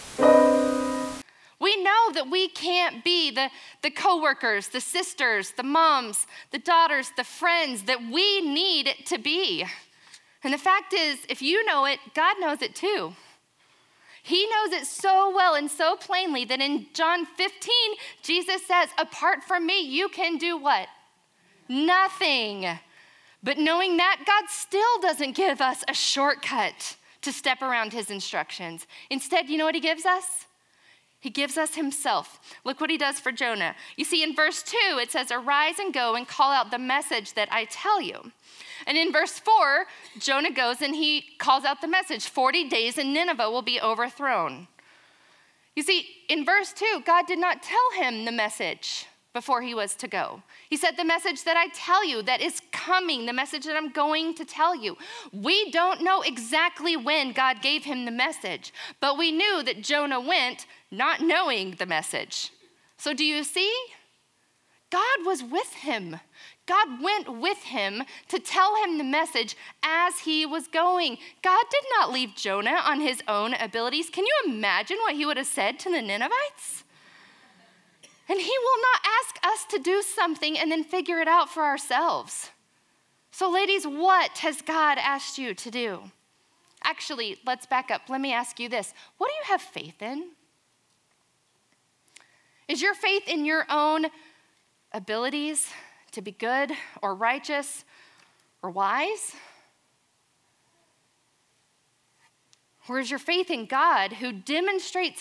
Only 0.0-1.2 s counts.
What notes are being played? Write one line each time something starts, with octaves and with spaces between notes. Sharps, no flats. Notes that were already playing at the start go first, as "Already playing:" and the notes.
C4 D4 B4 D#5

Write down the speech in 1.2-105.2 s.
We know that we can't be the, the coworkers, the sisters, the moms, the daughters, the friends that we need to be. And the fact is, if you know it, God knows it too. He knows it so well and so plainly that in John 15, Jesus says, Apart from me, you can do what? Nothing. But knowing that, God still doesn't give us a shortcut to step around his instructions. Instead, you know what he gives us? He gives us himself. Look what he does for Jonah. You see, in verse 2, it says, Arise and go and call out the message that I tell you. And in verse 4, Jonah goes and he calls out the message 40 days and Nineveh will be overthrown. You see, in verse 2, God did not tell him the message before he was to go. He said, The message that I tell you that is coming, the message that I'm going to tell you. We don't know exactly when God gave him the message, but we knew that Jonah went not knowing the message. So, do you see? God was with him. God went with him to tell him the message as he was going. God did not leave Jonah on his own abilities. Can you imagine what he would have said to the Ninevites? And He will not ask us to do something and then figure it out for ourselves. So, ladies, what has God asked you to do? Actually, let's back up. Let me ask you this What do you have faith in? Is your faith in your own abilities to be good or righteous or wise? Whereas your faith in God, who demonstrates